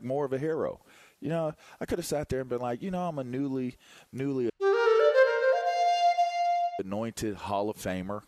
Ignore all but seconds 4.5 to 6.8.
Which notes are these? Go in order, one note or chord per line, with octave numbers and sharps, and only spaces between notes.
G4
A#4
A4
D5
C5
A#4
C5
F5
F5
F5